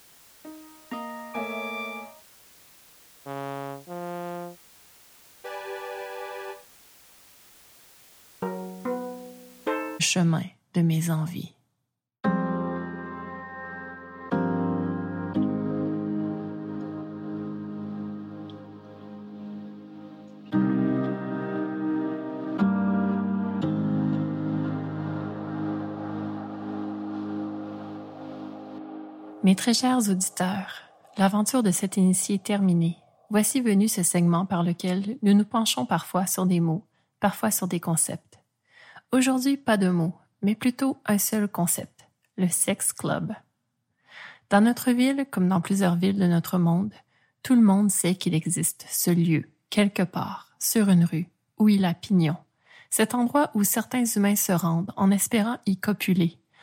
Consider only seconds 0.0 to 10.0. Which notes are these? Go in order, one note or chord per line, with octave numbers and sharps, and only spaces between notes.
D#4
A#3 D#5 A#5
A3 A#3 C#5 E5 G#5 D6
C#3
F3
G4 B4 D5 G#5 A5
F#3 A#4
B3
D#4 A4 C5